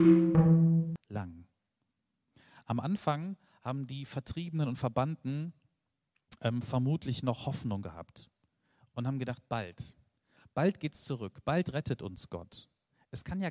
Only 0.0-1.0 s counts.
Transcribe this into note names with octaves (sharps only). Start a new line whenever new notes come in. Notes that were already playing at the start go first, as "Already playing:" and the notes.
Already playing: F3 E4
E3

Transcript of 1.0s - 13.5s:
lang. Am Anfang haben die Vertriebenen und Verbannten ähm, vermutlich noch Hoffnung gehabt und haben gedacht, bald, bald geht's zurück, bald rettet uns Gott. Es kann ja